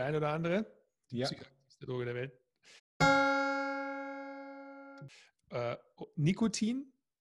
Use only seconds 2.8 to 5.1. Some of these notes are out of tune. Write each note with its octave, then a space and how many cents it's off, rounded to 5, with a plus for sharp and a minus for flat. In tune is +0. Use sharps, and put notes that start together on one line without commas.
C#4 +0 C#5 -30 F5 +30